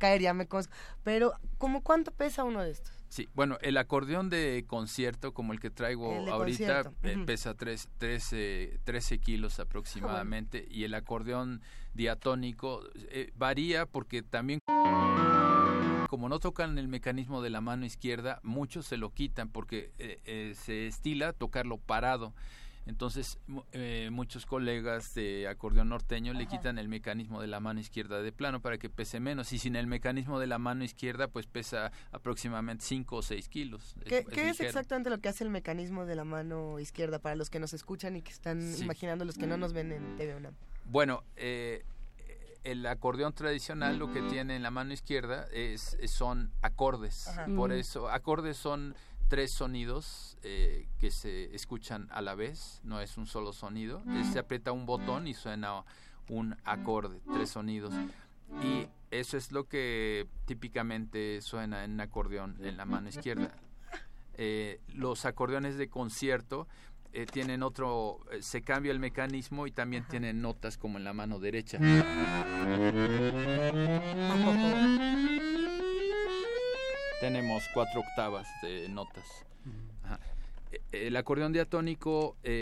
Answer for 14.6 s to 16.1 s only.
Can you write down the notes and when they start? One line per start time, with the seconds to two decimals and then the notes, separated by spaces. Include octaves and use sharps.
14.68 D4 A#5
14.85 F#2
14.93 C#6
15.01 B3
15.17 E3 E6
15.33 D4
15.41 D6
15.49 F#2
15.66 B3 C#6
15.82 E3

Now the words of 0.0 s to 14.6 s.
caer, ya me conozco. Pero, ¿como cuánto pesa uno de estos? Sí, bueno, el acordeón de concierto, como el que traigo ahorita, eh, pesa 13, 13 kilos aproximadamente, y el acordeón diatónico eh, varía porque también,